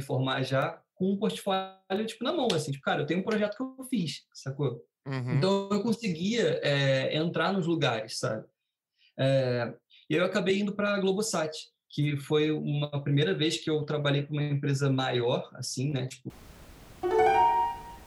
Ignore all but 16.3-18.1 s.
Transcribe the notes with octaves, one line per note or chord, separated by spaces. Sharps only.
F#4
A4
F#5
G5
A#5